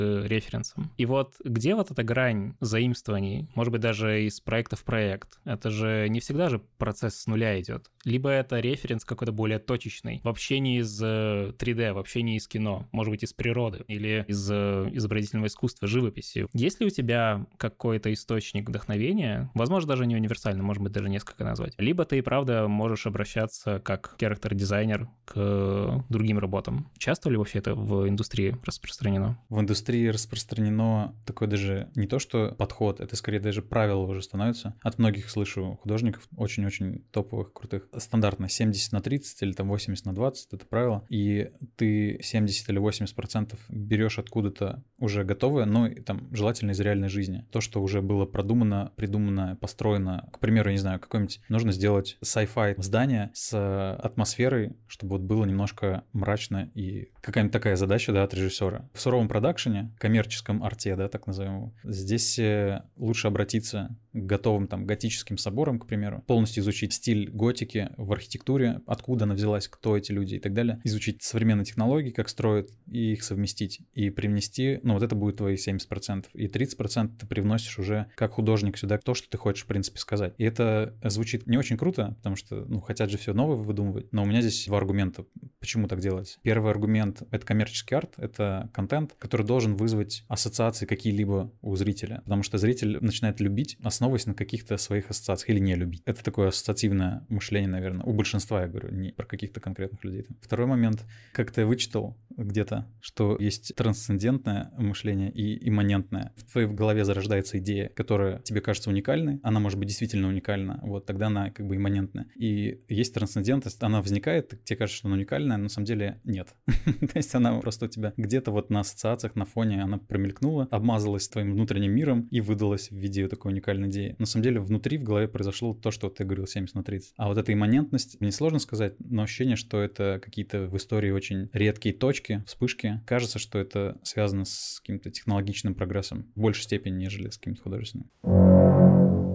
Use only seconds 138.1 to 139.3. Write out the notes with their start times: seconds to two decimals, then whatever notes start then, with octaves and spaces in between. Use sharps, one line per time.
138.26 F#1